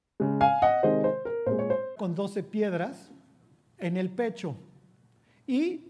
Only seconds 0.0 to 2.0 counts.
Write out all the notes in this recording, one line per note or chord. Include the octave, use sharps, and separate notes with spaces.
C#3 G#3
F5 G#5
D#5 F#5
C3 D#3 G#3 C5 D#5
C5
A#4
A#2 G#3 C5
C#5
C5